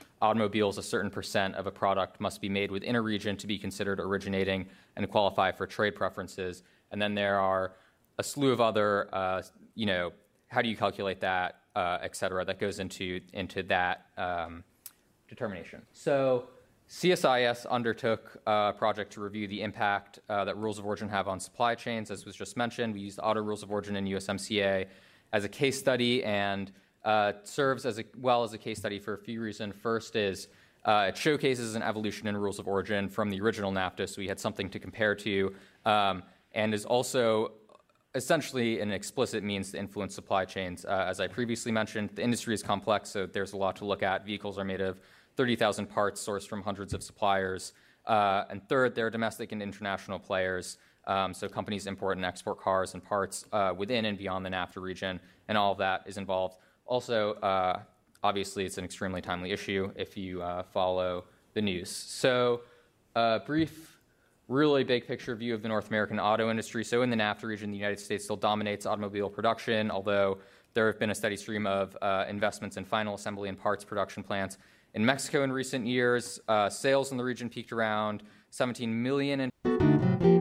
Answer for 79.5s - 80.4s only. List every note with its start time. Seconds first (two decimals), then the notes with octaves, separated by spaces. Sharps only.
79.65 B3 F#4 A4
79.80 D3 A3 D4 D#4 F#4
79.99 A2 C3 F#3
80.21 F3 A#3 G4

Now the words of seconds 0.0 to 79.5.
automobiles, a certain percent of a product must be made within a region to be considered originating and qualify for trade preferences. And then there are a slew of other, uh, you know, how do you calculate that, uh, et cetera, that goes into, into that um, determination. So CSIS undertook a project to review the impact uh, that rules of origin have on supply chains. As was just mentioned, we used auto rules of origin in USMCA as a case study and uh, serves as a, well as a case study for a few reasons. First is uh, it showcases an evolution in rules of origin from the original NAFTA, so we had something to compare to, um, and is also essentially an explicit means to influence supply chains. Uh, as I previously mentioned, the industry is complex, so there's a lot to look at. Vehicles are made of 30,000 parts sourced from hundreds of suppliers. Uh, and third, there are domestic and international players. Um, so companies import and export cars and parts uh, within and beyond the NAFTA region, and all of that is involved. Also, uh, obviously, it's an extremely timely issue if you uh, follow the news. So, a brief really big picture view of the North American auto industry. So, in the NAFTA region, the United States still dominates automobile production, although there have been a steady stream of uh, investments in final assembly and parts production plants. In Mexico, in recent years, uh, sales in the region peaked around 17 million in